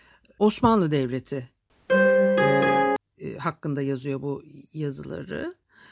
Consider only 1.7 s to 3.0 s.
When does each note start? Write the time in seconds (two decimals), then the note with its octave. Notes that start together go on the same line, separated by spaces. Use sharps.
1.90 G3 C5
2.37 C#3 G#4
2.62 G#4